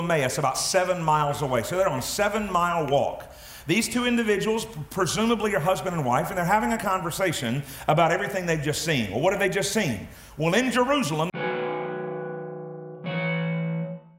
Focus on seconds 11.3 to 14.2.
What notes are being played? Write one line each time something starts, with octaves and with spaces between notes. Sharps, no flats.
D#3 F#4 B4 C#5 G#5
E3 C#5